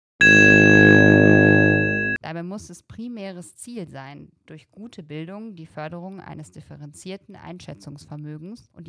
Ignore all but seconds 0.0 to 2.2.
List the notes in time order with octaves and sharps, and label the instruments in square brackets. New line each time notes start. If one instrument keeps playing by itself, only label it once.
[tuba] G#1 [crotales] G#6 E7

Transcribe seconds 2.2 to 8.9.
Dabei muss es primäres Ziel sein, durch gute Bildung die Förderung eines differenzierten Einschätzungsvermögens und